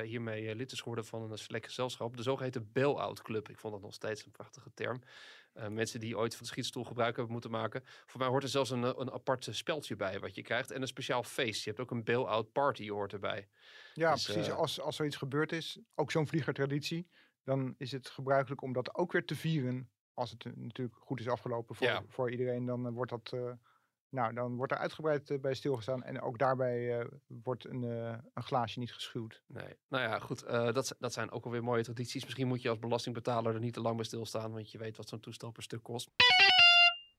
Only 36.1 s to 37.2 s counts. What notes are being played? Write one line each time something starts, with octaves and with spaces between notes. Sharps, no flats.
B4
F#5
G4
F#5
F5